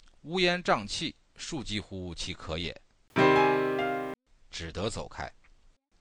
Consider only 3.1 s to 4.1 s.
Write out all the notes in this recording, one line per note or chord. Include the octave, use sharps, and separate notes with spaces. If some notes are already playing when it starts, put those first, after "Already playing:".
C3 D#3 G3 C4
G#5
F5